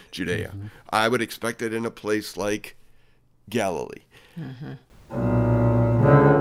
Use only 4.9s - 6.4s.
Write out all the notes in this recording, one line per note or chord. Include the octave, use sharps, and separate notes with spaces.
B1 A#2
C#2 D3